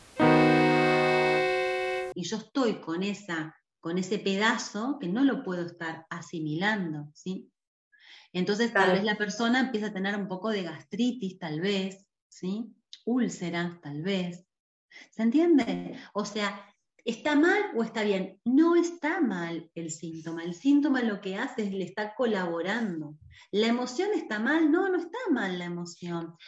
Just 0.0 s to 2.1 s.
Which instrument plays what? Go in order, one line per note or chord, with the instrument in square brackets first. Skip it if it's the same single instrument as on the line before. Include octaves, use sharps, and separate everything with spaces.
[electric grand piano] D#3 B3 D#4 [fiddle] F#4 C5